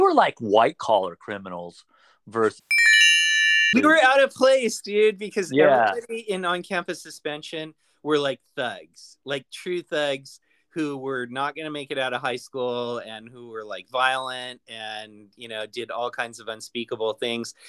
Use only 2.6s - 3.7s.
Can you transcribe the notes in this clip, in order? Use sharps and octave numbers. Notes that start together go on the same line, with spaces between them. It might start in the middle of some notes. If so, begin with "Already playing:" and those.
D7
A#6
A6
F#7
F7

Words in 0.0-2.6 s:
were like white collar criminals versus.